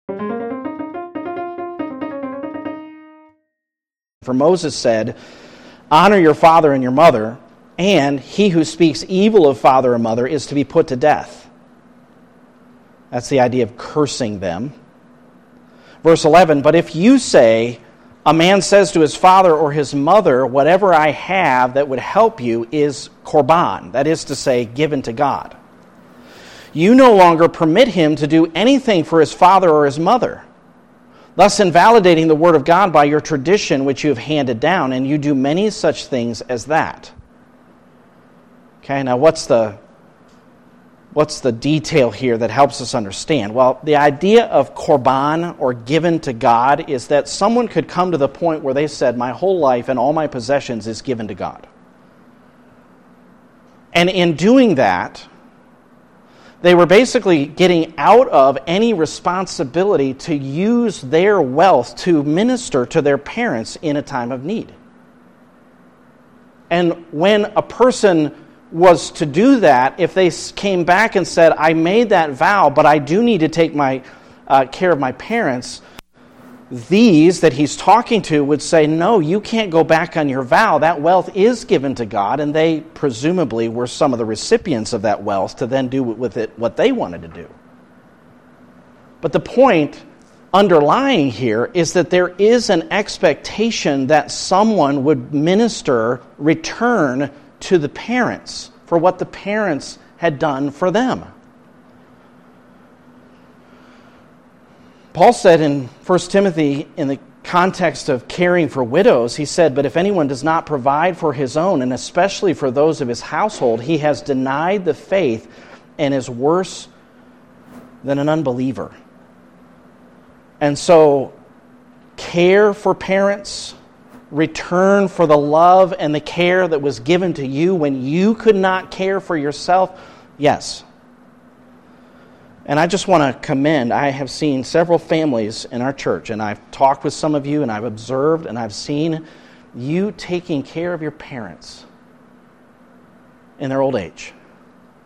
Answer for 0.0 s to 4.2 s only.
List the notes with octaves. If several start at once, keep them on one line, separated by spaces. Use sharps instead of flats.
G3
G#3
A#3
A#3
C4
D#4
D#4
F4
D#4
F4
F4
F4
D#4
C4
D#4
C#4
C4
C#4
D#4
D#4
D#4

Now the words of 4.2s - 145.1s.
For Moses said, Honor your father and your mother, and he who speaks evil of father or mother is to be put to death. That's the idea of cursing them. Verse 11 But if you say, a man says to his father or his mother, Whatever I have that would help you is korban, that is to say, given to God. You no longer permit him to do anything for his father or his mother thus invalidating the word of God by your tradition which you have handed down, and you do many such things as that. Okay, now what's the what's the detail here that helps us understand? Well, the idea of korban or given to God is that someone could come to the point where they said, My whole life and all my possessions is given to God. And in doing that, they were basically getting out of any responsibility to use their wealth to minister to their parents in a time of need. And when a person was to do that, if they came back and said, I made that vow, but I do need to take my, uh, care of my parents, these that he's talking to would say, No, you can't go back on your vow. That wealth is given to God, and they presumably were some of the recipients of that wealth to then do with it what they wanted to do. But the point underlying here is that there is an expectation that someone would minister, return to the parents for what the parents had done for them. Paul said in 1 Timothy, in the context of caring for widows, he said, But if anyone does not provide for his own, and especially for those of his household, he has denied the faith and is worse than an unbeliever. And so, care for parents, return for the love and the care that was given to you when you could not care for yourself, yes, and I just want to commend, I have seen several families in our church, and I've talked with some of you, and I've observed, and I've seen you taking care of your parents in their old age.